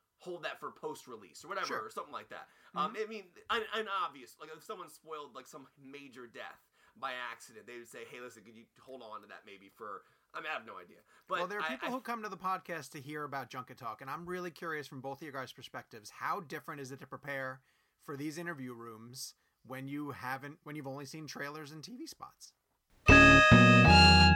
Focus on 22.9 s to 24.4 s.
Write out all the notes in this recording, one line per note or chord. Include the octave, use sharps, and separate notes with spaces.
D1 D2 C#4 D#5 G#6 E7
A#2 F#3 B3
E2 D#3 F#3 G#5 F6